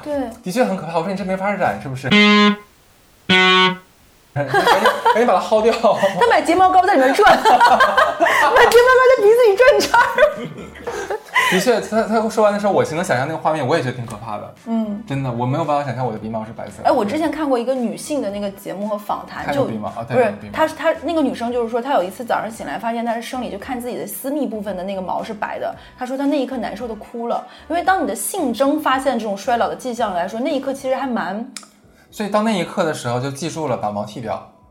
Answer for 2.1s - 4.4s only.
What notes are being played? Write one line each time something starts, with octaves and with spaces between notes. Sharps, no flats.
G#3
F#3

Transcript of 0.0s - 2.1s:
对的确很可怕。我说你这没法染是不是？